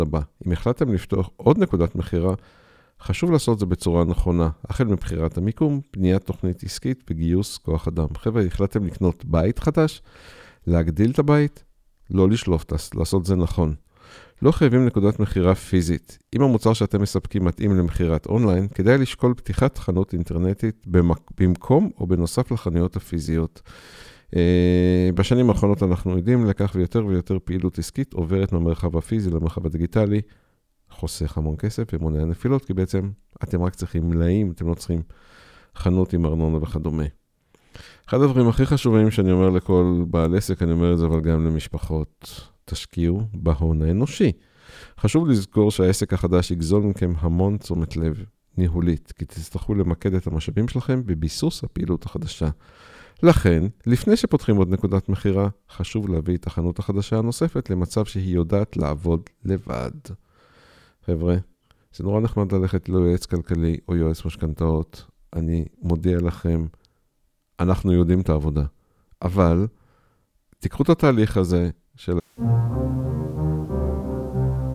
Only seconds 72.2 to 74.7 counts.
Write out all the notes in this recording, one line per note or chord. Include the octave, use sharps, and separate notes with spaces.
C2 A#2 A#3
D2 C3 C4
D#2 A#3
D#2 D#3
D2 C3 G3
D2 C3
C2 C3 G3